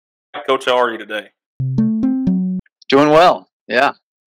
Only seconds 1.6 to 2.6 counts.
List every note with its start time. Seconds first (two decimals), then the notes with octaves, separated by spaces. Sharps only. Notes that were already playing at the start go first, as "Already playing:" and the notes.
Already playing: C3
1.78 A3
2.03 C4
2.27 F#3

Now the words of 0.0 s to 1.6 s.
Coach, how are you today?